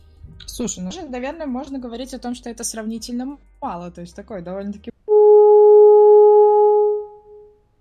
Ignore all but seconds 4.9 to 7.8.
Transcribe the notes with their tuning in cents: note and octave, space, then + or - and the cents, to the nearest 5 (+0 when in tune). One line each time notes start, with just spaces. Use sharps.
G#4 +15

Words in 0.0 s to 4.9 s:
Слушай, ну, наверное, можно говорить о том, что это сравнительно мало, то есть такой довольно-таки